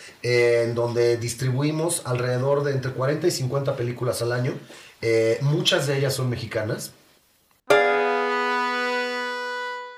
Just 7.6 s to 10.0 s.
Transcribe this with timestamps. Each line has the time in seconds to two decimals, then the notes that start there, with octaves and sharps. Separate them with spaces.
7.70 B3 G#4 D5 F5
8.29 B4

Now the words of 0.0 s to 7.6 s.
eh, en donde distribuimos alrededor de entre 40 y 50 películas al año. Eh, muchas de ellas son mexicanas.